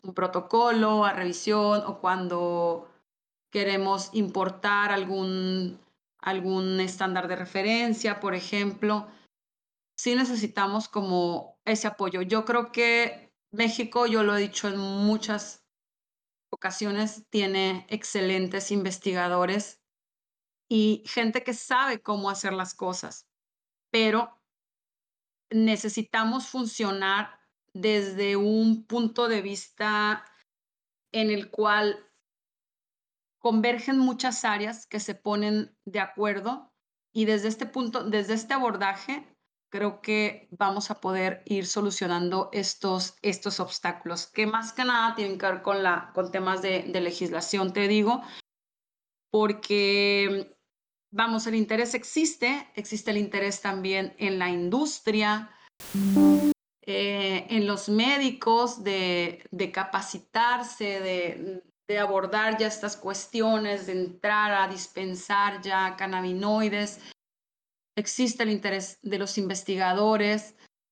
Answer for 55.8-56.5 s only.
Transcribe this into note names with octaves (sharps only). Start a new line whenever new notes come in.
G3
D4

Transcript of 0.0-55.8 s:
un, protocolo a revisión o cuando queremos importar algún, algún estándar de referencia, por ejemplo, sí necesitamos como ese apoyo. Yo creo que México, yo lo he dicho en muchas ocasiones, tiene excelentes investigadores y gente que sabe cómo hacer las cosas, pero necesitamos funcionar desde un punto de vista en el cual convergen muchas áreas que se ponen de acuerdo y desde este punto, desde este abordaje, creo que vamos a poder ir solucionando estos, estos obstáculos, que más que nada tienen que ver con, la, con temas de, legislación, te digo, porque, vamos, el interés existe, existe el interés también en la industria,